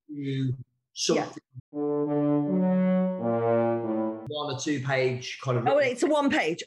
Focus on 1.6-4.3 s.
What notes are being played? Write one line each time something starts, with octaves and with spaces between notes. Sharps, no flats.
D3
D3
F#3
A#2
A2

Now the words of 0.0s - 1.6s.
To something yeah.